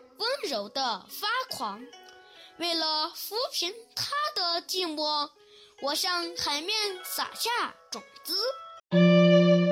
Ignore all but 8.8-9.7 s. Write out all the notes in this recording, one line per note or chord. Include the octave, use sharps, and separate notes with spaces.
F3 D5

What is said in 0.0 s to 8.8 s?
温柔的发狂。为了抚平他的寂寞，我向海面撒下种子，